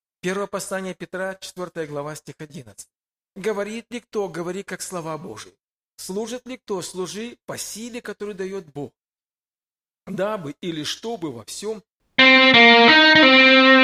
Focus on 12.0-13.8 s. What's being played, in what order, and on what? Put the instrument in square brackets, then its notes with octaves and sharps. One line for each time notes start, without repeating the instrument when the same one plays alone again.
[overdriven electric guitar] C4
A#3
D#4
D#4
C4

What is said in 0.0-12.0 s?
Первое послание Петра, 4 глава, стих 11. «Говорит ли кто, говори, как слова Божии. Служит ли кто, служи по силе, которую дает Бог. Дабы или чтобы во всем